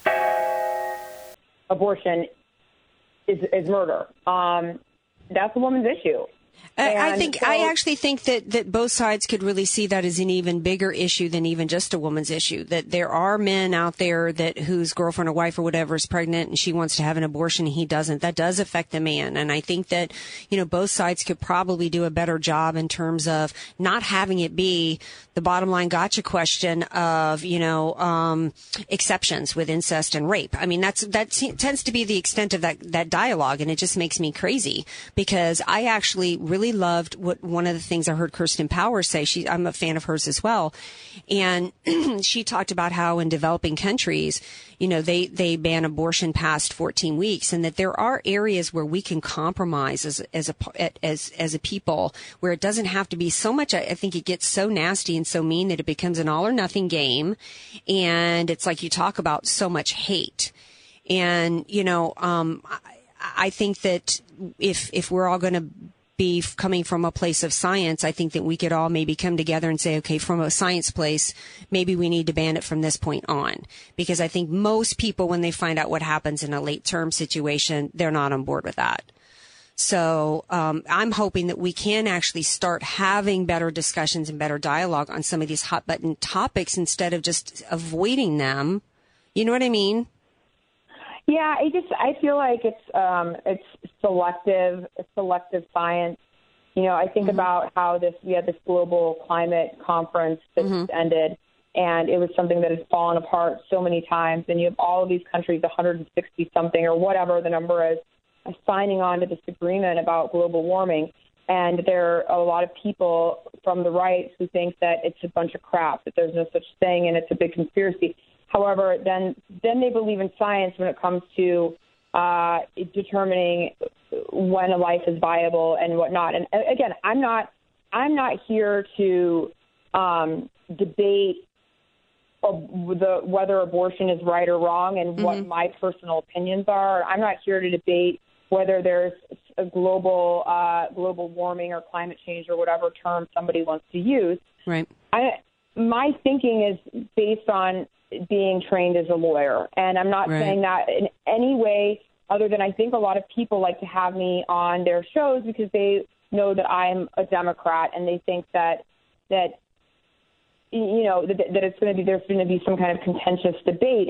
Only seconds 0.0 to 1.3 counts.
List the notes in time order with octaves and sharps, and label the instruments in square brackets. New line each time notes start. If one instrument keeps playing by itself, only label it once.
[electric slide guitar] F#4 C5 D#5 E5 F#5 G#5